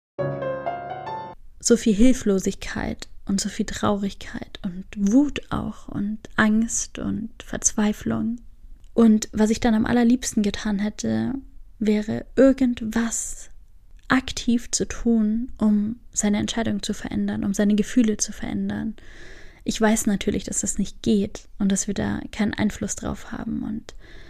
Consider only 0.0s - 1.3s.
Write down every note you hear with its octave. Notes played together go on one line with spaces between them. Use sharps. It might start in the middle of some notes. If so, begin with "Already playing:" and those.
C#2 C#3 F#3 C#5
C5
F5
F#5
A5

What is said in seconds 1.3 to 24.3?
so viel Hilflosigkeit und so viel Traurigkeit und Wut auch und Angst und Verzweiflung. Und was ich dann am allerliebsten getan hätte, wäre irgendwas aktiv zu tun, um seine Entscheidung zu verändern, um seine Gefühle zu verändern. Ich weiß natürlich, dass das nicht geht und dass wir da keinen Einfluss drauf haben und